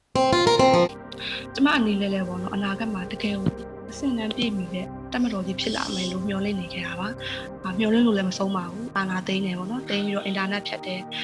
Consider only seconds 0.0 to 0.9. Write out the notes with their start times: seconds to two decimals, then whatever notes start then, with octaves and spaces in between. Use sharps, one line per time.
0.16 C4
0.33 F4
0.47 A#4
0.59 C4
0.74 F3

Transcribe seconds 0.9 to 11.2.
ကျမအနေနဲ့လည်းပေါ့နော်အနာဂတ်မှာတကယ်အဆင့်တန်းပြည့်မီတဲ့တက်မတော်ကြီးဖြစ်လာမယ်လို့မျှော်လင့်နေခဲ့တာပါ။အာမျှော်လင့်လို့လည်းမဆုံးပါဘူး။အာနာသိန်းတယ်ပေါ့နော်။သိန်းပြီးတော့အင်တာနက်ဖြတ်တယ်။